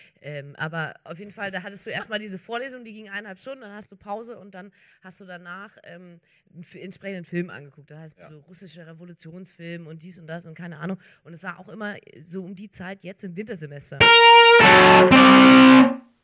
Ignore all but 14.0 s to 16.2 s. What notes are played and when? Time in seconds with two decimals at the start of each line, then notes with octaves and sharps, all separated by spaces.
14.01 A#4
14.60 F#3 A4
15.11 C4 D5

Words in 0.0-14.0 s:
Ähm, aber auf jeden Fall, da hattest du erstmal diese Vorlesung, die ging eineinhalb Stunden, dann hast du Pause und dann hast du danach ähm, einen entsprechenden Film angeguckt. Da hast du so russische Revolutionsfilm und dies und das und keine Ahnung. Und es war auch immer so um die Zeit jetzt im Wintersemester.